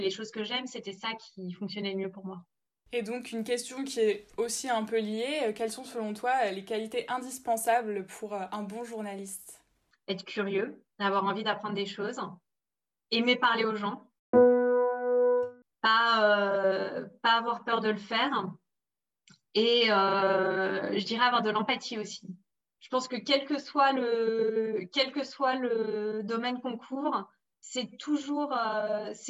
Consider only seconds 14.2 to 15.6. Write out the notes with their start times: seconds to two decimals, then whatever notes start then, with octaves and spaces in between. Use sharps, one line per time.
14.33 B3